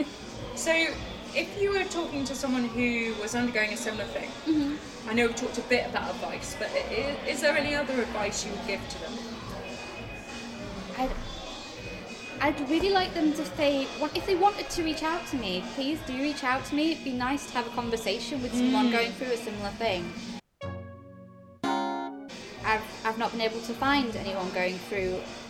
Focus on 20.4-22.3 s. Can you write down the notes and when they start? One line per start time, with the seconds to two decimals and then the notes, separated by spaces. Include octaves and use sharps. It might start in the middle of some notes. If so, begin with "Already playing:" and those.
20.61 F#2 A#2 C#5
21.64 G#3 C#4 F4 G4 F#5 G5 A#5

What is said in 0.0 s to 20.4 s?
So, if you were talking to someone who was undergoing a similar thing, Mm-hmm. I know we talked a bit about advice, but is, is there any other advice you would give to them? I'd, I'd really like them to say, want- if they wanted to reach out to me, please do reach out to me. It'd be nice to have a conversation with someone going through a similar thing.